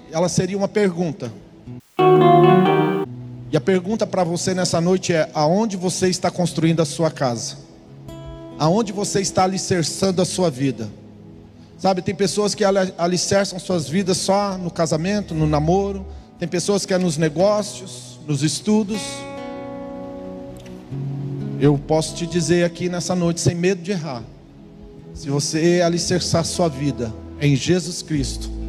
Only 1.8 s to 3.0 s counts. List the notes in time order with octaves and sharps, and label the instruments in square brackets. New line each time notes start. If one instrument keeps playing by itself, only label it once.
[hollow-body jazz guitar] D#3 F#4
D#2
F4
D#2
F#4
F#3
D#3 G4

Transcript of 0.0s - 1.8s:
ela seria uma pergunta.